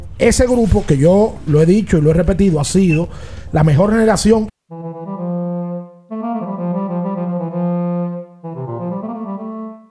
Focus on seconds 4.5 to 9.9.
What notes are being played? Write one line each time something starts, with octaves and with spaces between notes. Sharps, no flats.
E3
E3
E3
G3
F3
A3
A#3
A3
F3
G3
F3
G3
F3
G3
F3
F3
E3
F3
E3
C3
A#2
F3
G3
A3
A#3
A3
G3
A3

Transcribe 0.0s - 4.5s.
Ese grupo que yo lo he dicho y lo he repetido ha sido la mejor generación